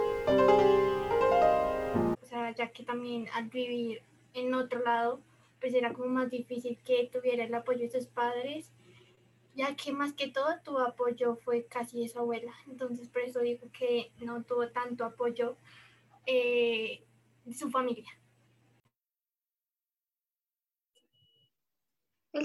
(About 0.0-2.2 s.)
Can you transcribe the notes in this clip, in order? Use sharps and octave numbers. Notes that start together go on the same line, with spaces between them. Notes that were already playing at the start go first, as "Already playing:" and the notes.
Already playing: G#4 A#4 C5
C3 G3 D5
C5
G#4
G4
A#4
C5
F5
D#5
A#2 F3 G#3